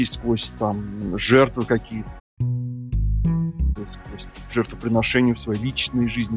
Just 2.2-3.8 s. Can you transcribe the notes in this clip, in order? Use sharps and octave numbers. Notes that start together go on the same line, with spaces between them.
B2
G#1
E3
C2